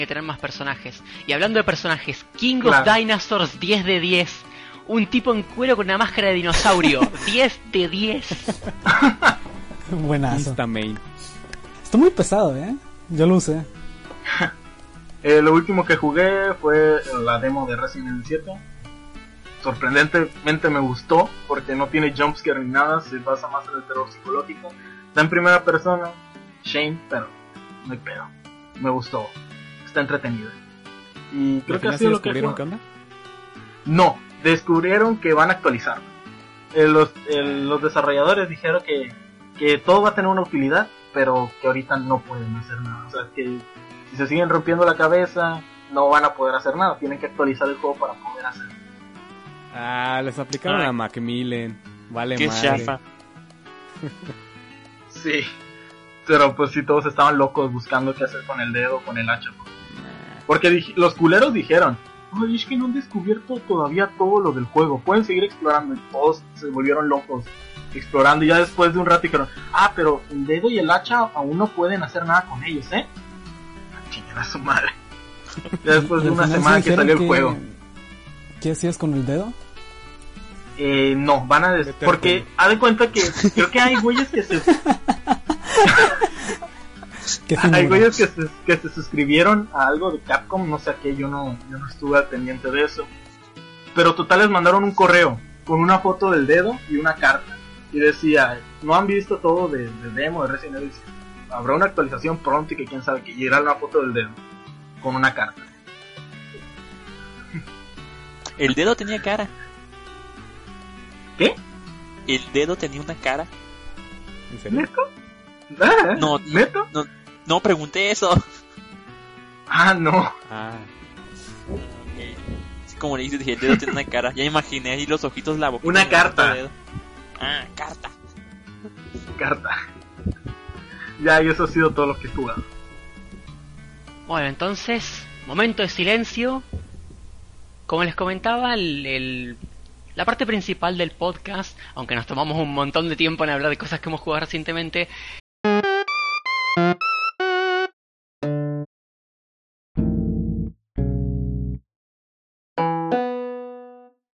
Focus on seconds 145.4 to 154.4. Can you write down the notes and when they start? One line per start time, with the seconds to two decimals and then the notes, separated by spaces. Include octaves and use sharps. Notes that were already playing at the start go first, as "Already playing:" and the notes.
145.64 G#3
145.83 G4
146.08 D6
146.46 C6
146.77 F3
147.01 E6
147.40 F#4
148.43 D3
149.97 A1 F2 A2 D#3
150.98 B1 C#3
152.78 E3
153.12 B3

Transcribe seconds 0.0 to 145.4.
que tener más personajes. Y hablando de personajes, King Claro. of Dinosaurs 10 de 10. Un tipo en cuero con una máscara de dinosaurio. 10 de 10. Buenazo. Está muy pesado, ¿eh? Yo lo usé. Eh, lo último que jugué fue la demo de Resident Evil 7. Sorprendentemente me gustó porque no tiene jumpscare ni nada, se basa más en el terror psicológico. Está en primera persona, Shane, pero no hay pedo. Me gustó, está entretenida. Y creo ¿Al que ha sido lo que descubrieron onda? No, descubrieron que van a actualizarlo. Eh, los, el- los desarrolladores dijeron que, que todo va a tener una utilidad, pero que ahorita no pueden hacer nada. O sea, que si se siguen rompiendo la cabeza, no van a poder hacer nada. Tienen que actualizar el juego para poder hacerlo. Ah, les aplicaron Ay. a Macmillan. Vale, Qué madre. chafa. Sí. Pero pues sí, todos estaban locos buscando qué hacer con el dedo, con el hacha. Porque los culeros dijeron, Ay, es que no han descubierto todavía todo lo del juego. Pueden seguir explorando. Y todos se volvieron locos explorando. Y ya después de un rato dijeron, ah, pero el dedo y el hacha aún no pueden hacer nada con ellos, ¿eh? Chinguen a su madre. Ya después de una semana que salió el juego. ¿Qué hacías con el dedo? Eh, no, van a... des- porque, haz de cuenta que creo que hay güeyes que se... ¿Qué Hay güeyes que se, que se suscribieron a algo de Capcom, no sé a qué, yo no, yo no estuve al pendiente de eso. Pero total les mandaron un correo con una foto del dedo y una carta. Y decía, no han visto todo de, de demo de Resident Evil. Habrá una actualización pronto y que quién sabe que y era una foto del dedo con una carta. El dedo tenía cara. ¿Qué? El dedo tenía una cara. ¿En serio? ¿Neto? Ah, No. ¿Neto? No, no pregunté eso. Ah, no. Ah, Así como le dices, dije, el dedo tiene una cara. Ya imaginé ahí los ojitos, la boca. Una carta. Ah, carta. Carta. Ya, y eso ha sido todo lo que he jugado. Bueno, entonces, momento de silencio. Como les comentaba, el, el- la parte principal del podcast, aunque nos tomamos un montón de tiempo en hablar de cosas que hemos jugado recientemente,